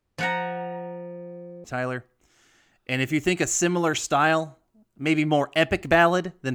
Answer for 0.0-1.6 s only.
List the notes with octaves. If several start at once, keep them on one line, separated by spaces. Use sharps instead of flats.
F3 F#5 A#5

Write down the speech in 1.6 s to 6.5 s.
Tyler. And if you think a similar style, maybe more epic ballad than